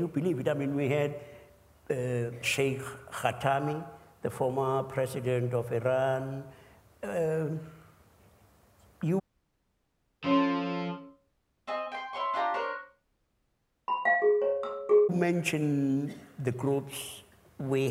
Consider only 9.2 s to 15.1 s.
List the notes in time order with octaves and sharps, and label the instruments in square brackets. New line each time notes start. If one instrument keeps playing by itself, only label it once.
[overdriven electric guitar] F3 [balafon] C#4 [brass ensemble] A4 [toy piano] C#5 C6 E6
[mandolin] C4 D#5 G#5
G5 C6
E4 C#5 C6 C#6
D4 F4 G4 A#5
D4 A#4 C5 C#5
[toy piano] B5
F5
G#4
C#5
E6
G#4